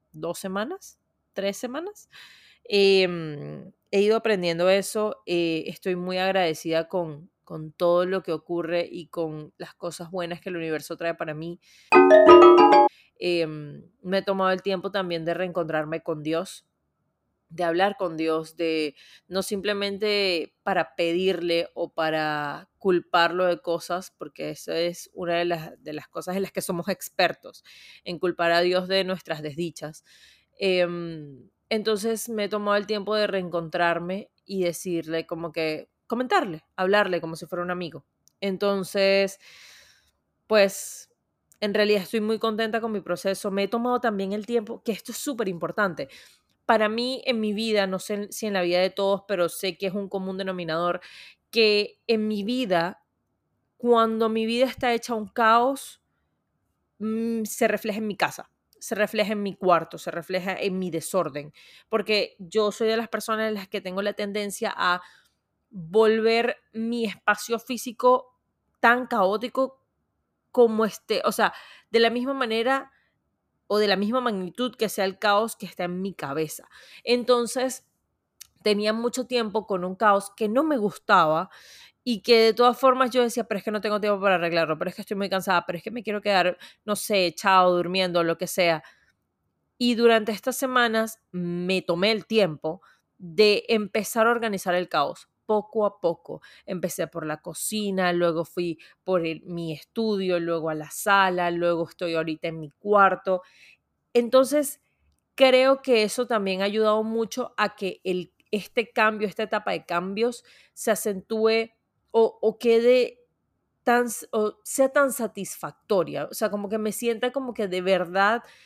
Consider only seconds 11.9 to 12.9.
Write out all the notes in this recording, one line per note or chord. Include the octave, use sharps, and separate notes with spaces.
C#4 F#4 A4 A5
D#5 E5
D#4 F4 A4 D5 B5
F4 A#4 G5 D6
D4 A4 G#5 B5
G4 D5 G#5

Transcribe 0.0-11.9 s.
dos semanas, tres semanas. Em, he ido aprendiendo eso, eh, estoy muy agradecida con, con todo lo que ocurre y con las cosas buenas que el universo trae para mí.